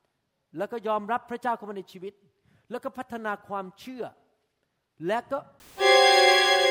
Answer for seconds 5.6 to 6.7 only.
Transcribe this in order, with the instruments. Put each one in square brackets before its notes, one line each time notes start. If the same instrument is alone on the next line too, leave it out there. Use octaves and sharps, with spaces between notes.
[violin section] F#4 G4 C5 C#5 G#6 C7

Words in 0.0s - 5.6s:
แล้วก็ยอมรับพระเจ้าเข้ามาในชีวิตแล้วก็พัฒนาความเชื่อและก็